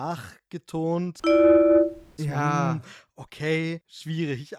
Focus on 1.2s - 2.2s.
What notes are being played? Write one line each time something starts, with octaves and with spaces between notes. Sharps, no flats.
E4 F4 D5